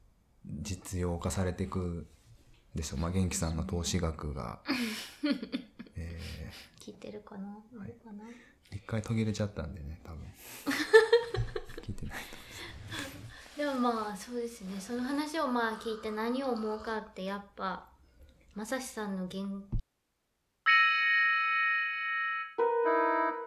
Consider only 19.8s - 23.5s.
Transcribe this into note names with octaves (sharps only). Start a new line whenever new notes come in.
E6 G#6 A#6 C#7 D#7 F#7
A#4 B4
D#4 E4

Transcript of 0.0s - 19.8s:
実用化されていくでしょう。まあ、元気さんの投資額が、え聞いてるかな、い、るかな？ー、一回途切れちゃったんでね、多分。聞いてないでもまあそうですね。その話をまあ聞いて何を思うかってやっぱまさしさんの幻